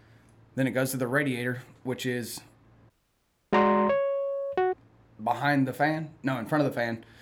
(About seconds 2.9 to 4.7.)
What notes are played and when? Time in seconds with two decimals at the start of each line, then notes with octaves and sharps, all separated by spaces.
3.53 G#3 F#4 D5 A#5 C6
3.89 C#5
4.57 F#4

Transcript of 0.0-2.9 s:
Then it goes to the radiator, which is